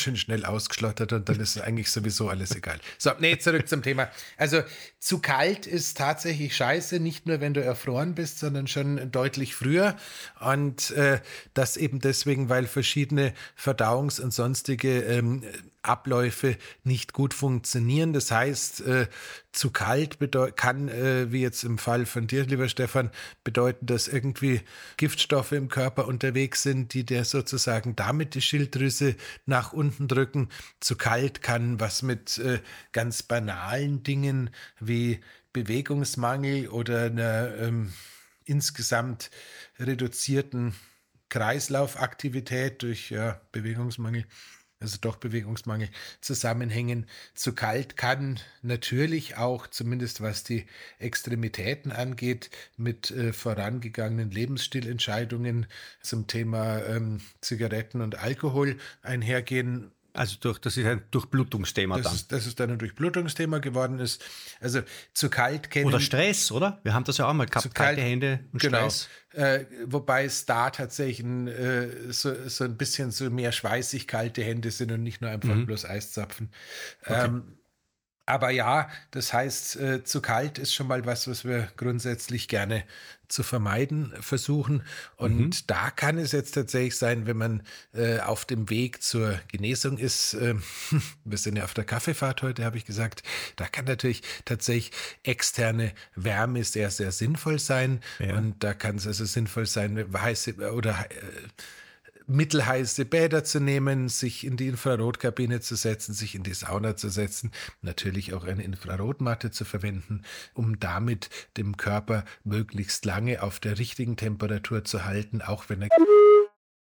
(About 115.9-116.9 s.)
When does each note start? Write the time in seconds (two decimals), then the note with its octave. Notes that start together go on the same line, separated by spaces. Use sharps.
115.91 E5
115.99 E4
116.07 G#4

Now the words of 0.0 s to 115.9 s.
schön schnell ausgeschlottert und dann ist eigentlich sowieso alles egal. So, nee, zurück zum Thema. Also zu kalt ist tatsächlich scheiße, nicht nur wenn du erfroren bist, sondern schon deutlich früher. Und äh, das eben deswegen, weil verschiedene Verdauungs- und sonstige ähm, Abläufe nicht gut funktionieren. Das heißt, äh, zu kalt kann, äh, wie jetzt im Fall von dir, lieber Stefan, bedeuten, dass irgendwie Giftstoffe im Körper unterwegs sind, die der sozusagen damit die Schilddrüse nach unten drücken. Zu kalt kann was mit äh, ganz banalen Dingen wie Bewegungsmangel oder einer ähm, insgesamt reduzierten Kreislaufaktivität durch ja, Bewegungsmangel also doch Bewegungsmangel, zusammenhängen. Zu kalt kann natürlich auch, zumindest was die Extremitäten angeht, mit äh, vorangegangenen Lebensstilentscheidungen zum Thema ähm, Zigaretten und Alkohol einhergehen. Also durch, das ist ein Durchblutungsthema das dann. Ist, dass es dann ein Durchblutungsthema geworden ist. Also zu kalt kennen. Oder Stress, oder? Wir haben das ja auch mal gehabt, zu kalte kalt, Hände und genau. Stress. Äh, wobei es da tatsächlich ein, äh, so, so ein bisschen so mehr schweißig kalte Hände sind und nicht nur einfach mhm. bloß Eiszapfen. Okay. Ähm, aber ja, das heißt, äh, zu kalt ist schon mal was, was wir grundsätzlich gerne zu vermeiden versuchen. Und mhm. da kann es jetzt tatsächlich sein, wenn man äh, auf dem Weg zur Genesung ist, äh, wir sind ja auf der Kaffeefahrt heute, habe ich gesagt, da kann natürlich tatsächlich externe Wärme sehr, sehr sinnvoll sein. Ja. Und da kann es also sinnvoll sein, heiße oder äh, mittelheiße Bäder zu nehmen, sich in die Infrarotkabine zu setzen, sich in die Sauna zu setzen, natürlich auch eine Infrarotmatte zu verwenden, um damit dem Körper möglichst lange auf der richtigen Temperatur zu halten, auch wenn er